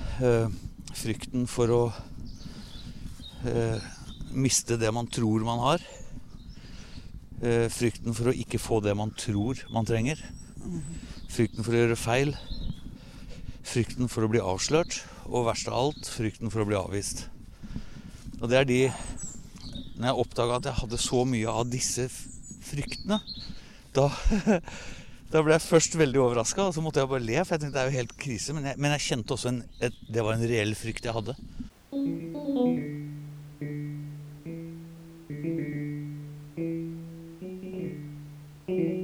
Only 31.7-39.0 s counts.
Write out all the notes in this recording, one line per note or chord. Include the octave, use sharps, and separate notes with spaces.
C#4
E3
E3
D4
C#4
B3
E3
D3
D3
E3
D3
E3
D3
D3
E3
F#3
F#3
F#3
E3
D3
F#3
E3
F#3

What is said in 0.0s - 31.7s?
eh, frykten for å eh, miste det man tror man har. Eh, frykten for å ikke få det man tror man trenger. Frykten for å gjøre feil. Frykten for å bli avslørt. Og verst av alt, frykten for å bli avvist. Og det er de Når jeg oppdaga at jeg hadde så mye av disse fryktene, da, da ble jeg først veldig overraska, og så måtte jeg bare le, for jeg tenkte det er jo helt krise. Men jeg, men jeg kjente også en, et, det var en reell frykt jeg hadde